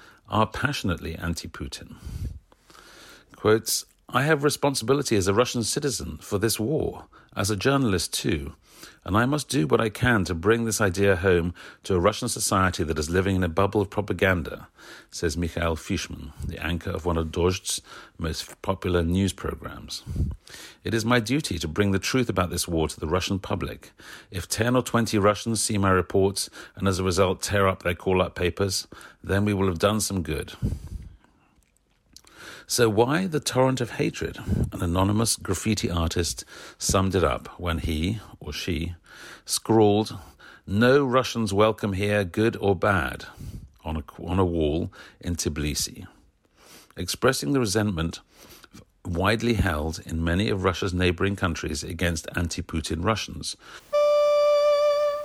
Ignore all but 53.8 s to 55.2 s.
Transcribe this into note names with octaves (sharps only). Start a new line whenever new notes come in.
D5